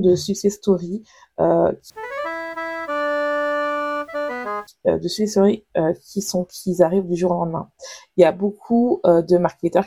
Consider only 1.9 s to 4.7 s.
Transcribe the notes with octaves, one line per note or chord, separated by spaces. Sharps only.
A4
B4
C#5
D5
E4 E5
E4 E5
D4 D5
E5
D4 D5
B3 B4
G#3 G#4